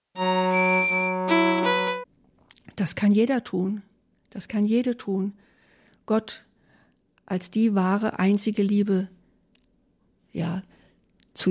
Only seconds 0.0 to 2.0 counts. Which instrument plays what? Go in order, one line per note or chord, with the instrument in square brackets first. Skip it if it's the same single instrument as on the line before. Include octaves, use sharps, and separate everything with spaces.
[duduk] F#3 [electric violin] A#5
[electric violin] D7
[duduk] F#3
[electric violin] E4
B4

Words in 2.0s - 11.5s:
Das kann jeder tun. Das kann jede tun. Gott als die wahre einzige Liebe ja, zu